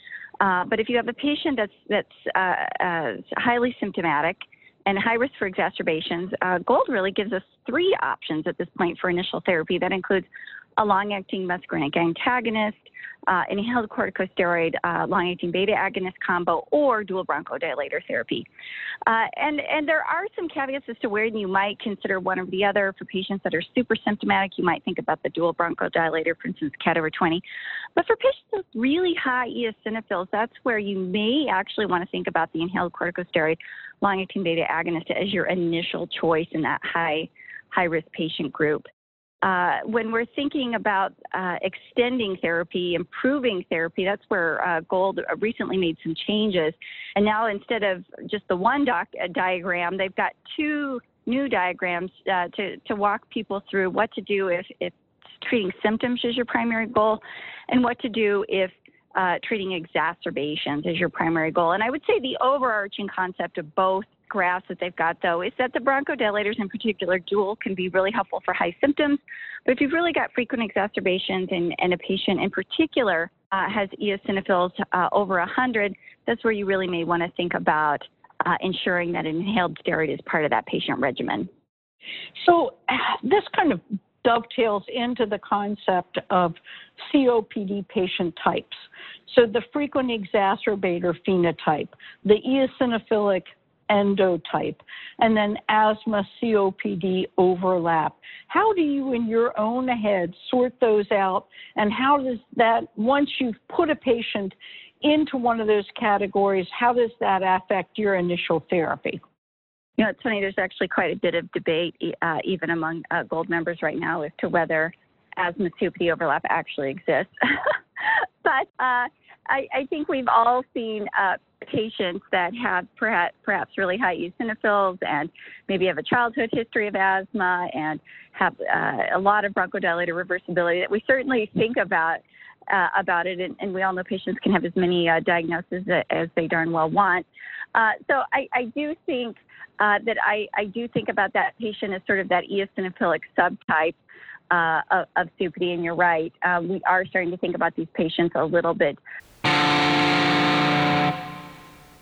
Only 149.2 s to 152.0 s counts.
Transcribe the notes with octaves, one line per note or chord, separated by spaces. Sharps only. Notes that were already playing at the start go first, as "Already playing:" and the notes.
D3 F3